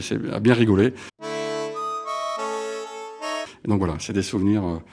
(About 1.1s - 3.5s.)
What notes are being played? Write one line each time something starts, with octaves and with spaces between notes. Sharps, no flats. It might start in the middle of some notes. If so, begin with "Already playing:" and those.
D3 A3 E4
D#6
D#5 E5 C#6
A3 C#4 A4
A4
D#4 C#5 E5